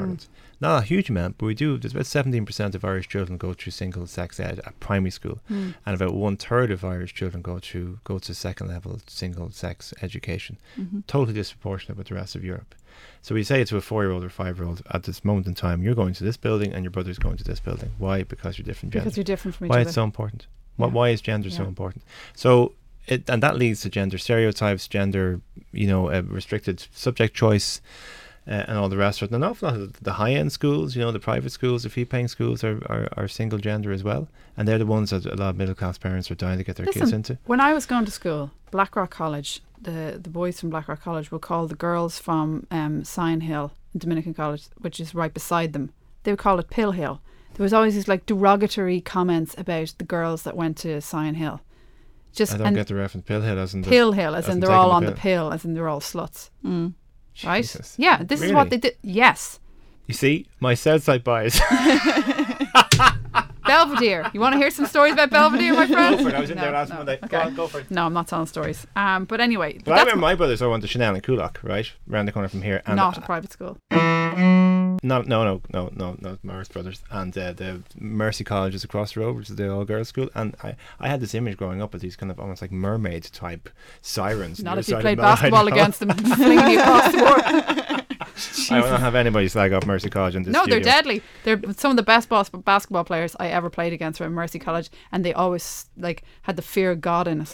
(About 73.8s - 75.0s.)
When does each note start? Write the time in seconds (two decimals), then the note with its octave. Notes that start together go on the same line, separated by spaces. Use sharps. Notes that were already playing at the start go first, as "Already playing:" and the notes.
73.92 E3
74.35 F#3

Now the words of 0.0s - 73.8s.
Ireland. Not a huge amount, but we do. There's about 17% of Irish children go through single sex ed at primary school, Mm. and about one third of Irish children go through go to second level single sex education. Mhm. Totally disproportionate with the rest of Europe. So we say to a four year old or five year old at this moment in time, you're going to this building and your brother's going to this building. Why? Because you're different gender because you're different from each why other. it's so important. Why, Yeah. why is gender so important? So it and that leads to gender stereotypes, gender, you know, uh, restricted subject choice, uh, and all the rest of it. And an awful lot of the high end schools, you know, the private schools, the fee paying schools are, are, are single gender as well, and they're the ones that a lot of middle class parents are dying to get their kids into. When I was going to school, Blackrock College, the the boys from Blackrock College would call the girls from um, Sion Hill, Dominican College, which is right beside them, they would call it Pill Hill. There was always these like derogatory comments about the girls that went to Sion Hill. Just I don't and get the reference. Pill Hill as in the- Pill Hill, as as in in they're all the on the pill. pill, as in they're all sluts. Mm. right? Yeah, this is what they did. Yes, You see, my Southside bias. Belvedere. You want to hear some stories about Belvedere, my friend? go for it. I was in No, there last no. Monday. Okay. Go on, go for it. No, I'm not telling stories. Um, but anyway, But I remember my brothers all went to Chanel and Coolock, right, around the corner from here. And not a private school.